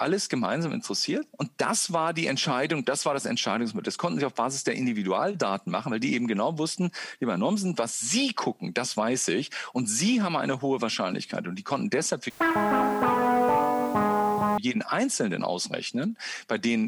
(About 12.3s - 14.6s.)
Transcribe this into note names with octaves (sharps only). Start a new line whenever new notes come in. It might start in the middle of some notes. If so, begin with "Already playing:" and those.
E4
G#3
C4
B3 A4
D4
G#3
G#3